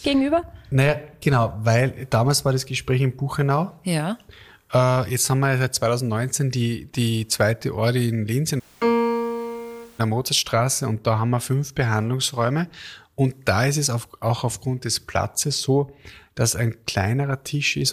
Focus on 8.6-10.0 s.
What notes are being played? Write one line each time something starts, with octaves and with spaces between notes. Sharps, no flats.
A#3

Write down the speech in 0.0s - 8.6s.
gegenüber? Naja, genau, weil damals war das Gespräch in Buchenau. Ja. Äh, jetzt haben wir seit 2019 die, die zweite Ordi in Linz in